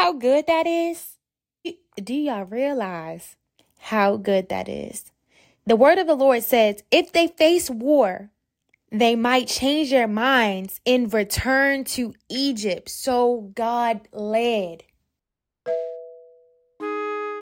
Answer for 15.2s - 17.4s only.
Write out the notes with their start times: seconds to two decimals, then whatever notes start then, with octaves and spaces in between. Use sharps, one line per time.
15.66 B4 E5
16.80 D#4 G#4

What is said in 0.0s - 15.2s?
how good that is? Do y'all realize how good that is? The word of the Lord says, if they face war, they might change their minds and return to Egypt. So God led.